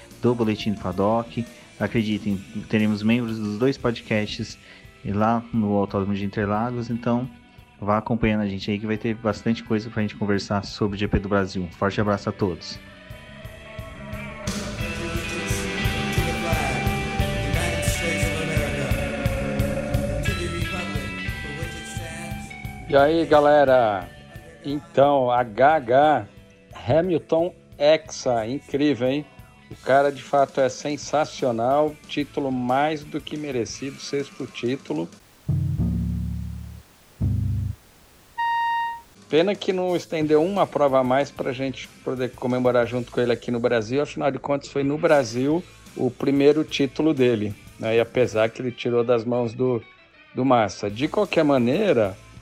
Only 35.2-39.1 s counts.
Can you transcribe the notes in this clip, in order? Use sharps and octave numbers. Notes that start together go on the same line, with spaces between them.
F#2 C3 D#3
D2 A2 F3 A#3
C#2 G2 B2
A#5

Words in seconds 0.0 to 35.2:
do Boletim do Paddock. Acreditem, teremos membros dos dois podcasts lá no Autódromo de Interlagos, então vá acompanhando a gente aí que vai ter bastante coisa pra gente conversar sobre o GP do Brasil. Forte abraço a todos. E aí, galera? Então, HH Hamilton Exa, incrível, hein? O cara de fato é sensacional, título mais do que merecido, sexto título.